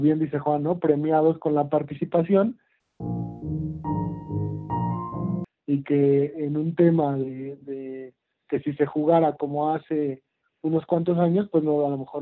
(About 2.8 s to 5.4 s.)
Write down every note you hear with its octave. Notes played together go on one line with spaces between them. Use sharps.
A#1 A#2 F3
F1 D#2 D#3
A#1 G#2 D#3 A#5
G#1 G#2 D#3
A#1 A#2 F3 A#5
C6
C2 A#2 F3